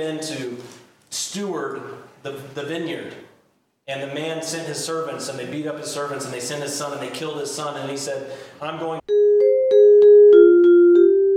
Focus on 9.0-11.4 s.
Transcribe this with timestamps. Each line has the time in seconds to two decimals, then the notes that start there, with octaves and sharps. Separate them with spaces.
9.09 G#4
9.40 C5
9.71 G#4
10.02 G#4
10.33 F4
10.64 F4
10.95 G4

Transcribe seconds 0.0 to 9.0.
in to steward the, the vineyard and the man sent his servants, and they beat up his servants, and they sent his son, and they killed his son. And he said, I'm going